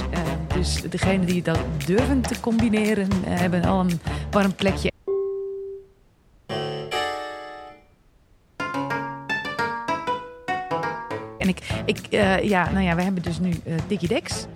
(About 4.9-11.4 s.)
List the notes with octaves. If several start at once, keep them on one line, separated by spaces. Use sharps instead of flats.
G4
D2 A2 A3
D#4 F#4 G#4 A4 D5
F4
C#3
A#3
A5
D5
A#3
E4
B4
F#4
E3
A#3
A2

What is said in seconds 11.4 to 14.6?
En ik, ik ja, nou ja, we hebben dus nu Diggy Dex.